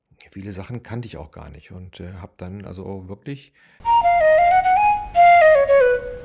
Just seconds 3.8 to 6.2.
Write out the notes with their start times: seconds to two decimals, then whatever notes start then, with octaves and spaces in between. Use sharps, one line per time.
3.86 A#5
4.03 F5
4.21 D#5
4.38 F5
4.51 F#5
4.64 F#5
4.77 G#5
5.16 F5
5.42 D#5
5.55 C#5
5.68 C#5
5.81 B4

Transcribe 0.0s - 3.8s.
viele Sachen kannte ich auch gar nicht und äh, habe dann also wirklich